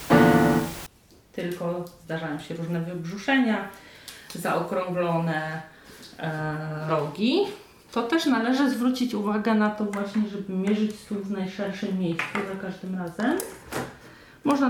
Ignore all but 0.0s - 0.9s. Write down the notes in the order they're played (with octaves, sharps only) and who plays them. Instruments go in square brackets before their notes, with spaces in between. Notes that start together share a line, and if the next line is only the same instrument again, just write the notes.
[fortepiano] E2 A#2 D3 E3 F3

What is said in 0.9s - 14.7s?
tylko zdarzają się różne wybrzuszenia, zaokrąglone rogi. To też należy zwrócić uwagę na to właśnie, żeby mierzyć stół w najszerszym miejscu za każdym razem. Można